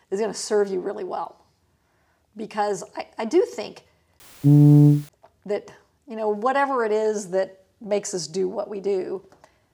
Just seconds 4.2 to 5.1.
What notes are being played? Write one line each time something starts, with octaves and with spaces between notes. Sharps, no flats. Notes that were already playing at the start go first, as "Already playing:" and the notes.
D3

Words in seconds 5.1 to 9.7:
that you know whatever it is that makes us do what we do,